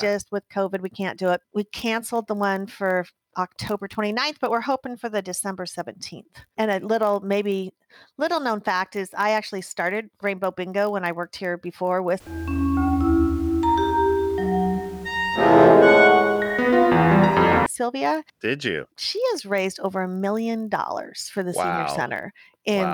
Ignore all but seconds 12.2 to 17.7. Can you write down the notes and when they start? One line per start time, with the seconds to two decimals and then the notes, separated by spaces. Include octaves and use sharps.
12.27 E2
12.48 C#4
12.77 D2
13.01 E4
13.63 A#5
13.78 G4
14.38 F#3
15.05 A#5
15.36 E2 A2 C3 F3 G#3
15.82 F#5 C#6
16.42 A#6
16.58 B3
16.73 F4
16.91 E2
17.11 G3
17.24 A#5
17.36 F2
17.52 D#2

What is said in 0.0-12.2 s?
just with COVID, we can't do it. We canceled the one for October 29th, but we're hoping for the December 17th. And a little, maybe little known fact is I actually started Rainbow Bingo when I worked here before with